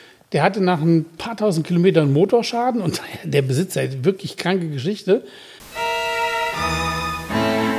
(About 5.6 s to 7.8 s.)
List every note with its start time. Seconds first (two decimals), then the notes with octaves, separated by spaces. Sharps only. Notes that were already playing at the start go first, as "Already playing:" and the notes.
5.73 A#4 E5
6.56 D#2 E3 D#6 A6
7.29 A2 A3 C4 C#4 E4 A4